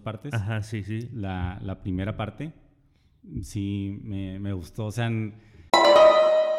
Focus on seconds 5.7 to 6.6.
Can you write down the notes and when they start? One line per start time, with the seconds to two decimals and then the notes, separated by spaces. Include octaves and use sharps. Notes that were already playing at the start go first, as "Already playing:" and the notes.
5.74 B5
5.85 D5
5.96 D#5